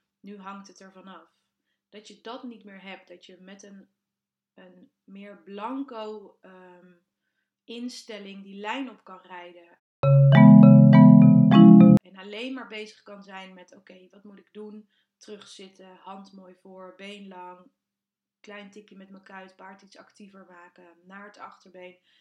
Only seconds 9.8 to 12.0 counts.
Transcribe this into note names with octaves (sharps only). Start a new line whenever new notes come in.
C#3
E3 G#3 B3
C#3
E3 G#3 B3
C3
F3 G#3 C#4 E4
C3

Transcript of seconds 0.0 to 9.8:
nu hangt het ervan af. Dat je dat niet meer hebt, dat je met een, een meer blanco ehm, instelling die lijn op kan rijden.